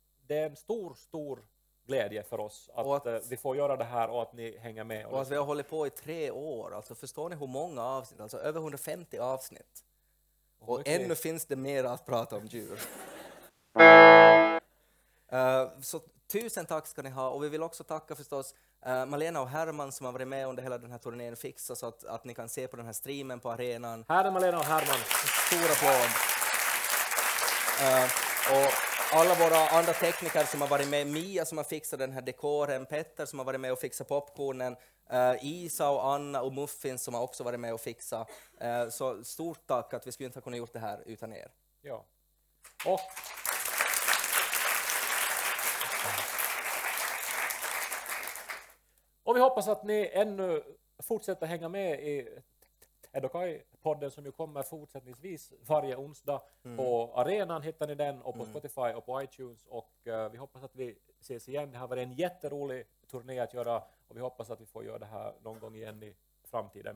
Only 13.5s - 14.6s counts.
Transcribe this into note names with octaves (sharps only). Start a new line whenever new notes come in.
A2 E3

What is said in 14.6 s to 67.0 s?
Eh, så tusen tack ska ni ha och vi vill också tacka förstås uh, Malena och Herman som har varit med under hela den här turnén Fixa så att, att ni kan se på den här streamen på arenan. Här är Malena och Herman. Stor applåd! Eh, och alla våra andra tekniker som har varit med, Mia som har fixat den här dekoren, Petter som har varit med och fixat popcornen, eh, Isa och Anna och Muffins som har också varit med och fixat. Så stort tack att vi skulle inte ha kunnat gjort det här utan er. Ja. Och Och vi hoppas att ni ännu fortsätter hänga med i Edokai-podden som ju kommer fortsättningsvis varje onsdag. På arenan hittar ni den och på Spotify och på iTunes och eh, vi hoppas att vi ses igen. Det har varit en jätterolig turné att göra och vi hoppas att vi får göra det här någon gång igen i framtiden.